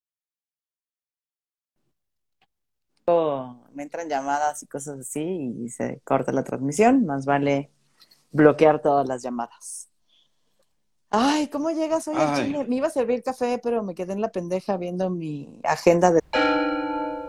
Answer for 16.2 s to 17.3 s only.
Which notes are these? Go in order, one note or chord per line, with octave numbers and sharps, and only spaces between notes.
D4 D#4 B4 C5 D#5 A5